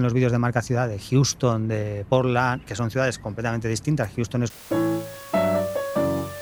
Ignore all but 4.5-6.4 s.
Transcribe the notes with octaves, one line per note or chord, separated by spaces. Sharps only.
A2 E3 C#5
G2 F#3 E5
D5
C#5
F#2 C#3 E3 D5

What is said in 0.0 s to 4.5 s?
los vídeos de marca ciudad de Houston, de Portland, que son ciudades completamente distintas. Houston es